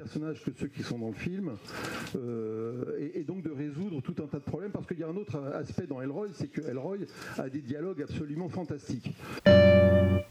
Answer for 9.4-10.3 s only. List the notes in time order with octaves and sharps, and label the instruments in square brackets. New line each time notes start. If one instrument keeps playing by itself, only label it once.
[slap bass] F#2 A#2 G3 [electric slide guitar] D5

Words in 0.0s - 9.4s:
que ceux qui sont dans le film, euh, et, donc de résoudre tout un tas de problèmes. Parce qu'il y a un autre aspect dans Elroy, c'est que Elroy a des dialogues absolument fantastiques.